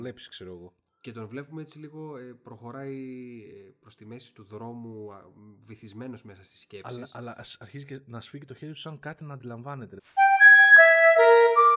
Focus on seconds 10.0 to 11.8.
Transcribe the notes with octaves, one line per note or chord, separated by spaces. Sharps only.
G5
G#6
E5
A#4
D6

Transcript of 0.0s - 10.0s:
δουλέψει, ξέρω εγώ. Και τον βλέπουμε έτσι λίγο ε, προχωράει ε, προς τη μέση του δρόμου α, βυθισμένος μέσα στις σκέψεις. Αλλά, αλλά ας- αρχίζει και να σφίγγει το χέρι του σαν κάτι να αντιλαμβάνεται, ρε